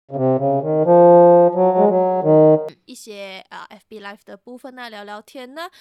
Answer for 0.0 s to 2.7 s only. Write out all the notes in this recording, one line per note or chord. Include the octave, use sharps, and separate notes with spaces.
C#3
C3
C#3
D#3
F3
F#3
G#3
F#3
D#3